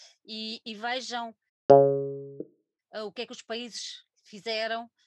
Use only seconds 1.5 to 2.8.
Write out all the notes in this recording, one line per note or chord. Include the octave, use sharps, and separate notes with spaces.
C#3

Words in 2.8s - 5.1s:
uh, o que é que os países fizeram,